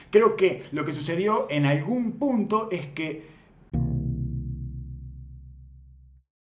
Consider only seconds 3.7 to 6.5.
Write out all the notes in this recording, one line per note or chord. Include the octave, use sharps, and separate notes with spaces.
C2 B2 D#3 A#3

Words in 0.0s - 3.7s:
Creo que lo que sucedió en algún punto es que